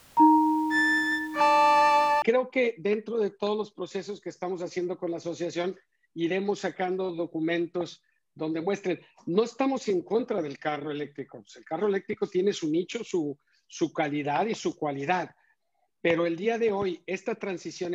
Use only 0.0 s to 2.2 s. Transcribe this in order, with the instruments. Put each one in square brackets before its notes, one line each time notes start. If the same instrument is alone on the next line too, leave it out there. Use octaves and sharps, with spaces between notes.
[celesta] D#4 A#5
[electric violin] A6
D5 A5